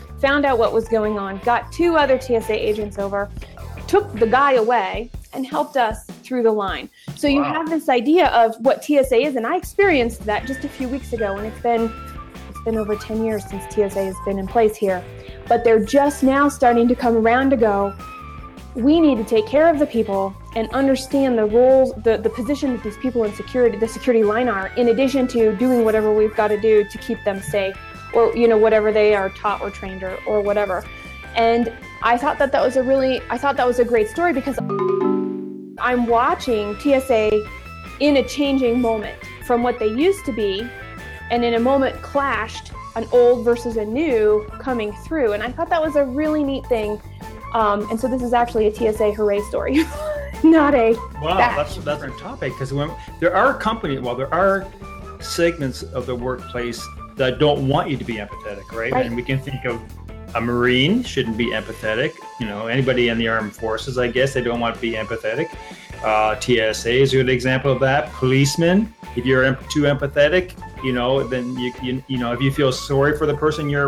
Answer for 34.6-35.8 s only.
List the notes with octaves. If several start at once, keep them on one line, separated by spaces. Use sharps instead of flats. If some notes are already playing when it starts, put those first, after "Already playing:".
Already playing: D3 G3 B3
G4
F#4
G4
G3 B3 D4 F#4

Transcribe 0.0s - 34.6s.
found out what was going on, got two other TSA agents over, took the guy away, and helped us through the line. So you wow. have this idea of what TSA is, and I experienced that just a few weeks ago, and it's been it's been over 10 years since TSA has been in place here. But they're just now starting to come around to go, we need to take care of the people and understand the roles, the, the position that these people in security, the security line are, in addition to doing whatever we've got to do to keep them safe or, you know, whatever they are taught or trained or, or whatever. And I thought that that was a really, I thought that was a great story because